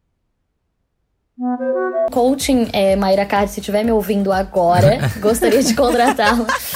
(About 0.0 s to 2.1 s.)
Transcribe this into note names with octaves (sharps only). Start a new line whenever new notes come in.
B3
C5
F#4
E5